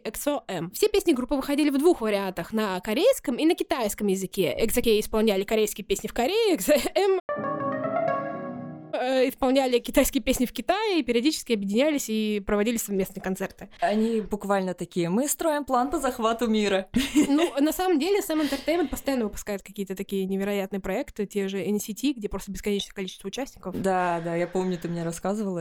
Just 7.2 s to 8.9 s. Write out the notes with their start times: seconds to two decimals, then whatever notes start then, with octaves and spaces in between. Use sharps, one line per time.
7.29 D5
7.36 D#3 G#3 C#4
7.44 C#5
7.60 C3 C#5
7.72 D#5
7.84 D#3 G#3 C#4 E5
7.96 F5
8.07 D#3 C#5
8.32 F#3 B3
8.55 D#3